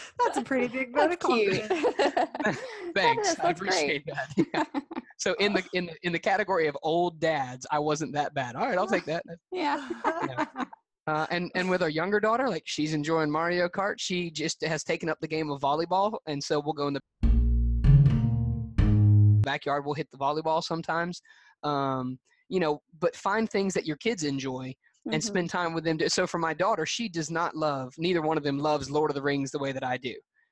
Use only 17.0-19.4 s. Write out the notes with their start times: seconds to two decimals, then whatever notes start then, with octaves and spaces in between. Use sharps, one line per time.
17.23 A#1
17.84 D#2 C#3
18.06 D2 A#2
18.78 G#2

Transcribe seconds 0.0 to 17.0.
that's a pretty big vote of confidence. Thanks, is, I that's great. appreciate that. Yeah. So in the in the in the category of old dads, I wasn't that bad. All right, I'll take that. yeah. Uh, and and with our younger daughter, like she's enjoying Mario Kart. She just has taken up the game of volleyball, and so we'll go in the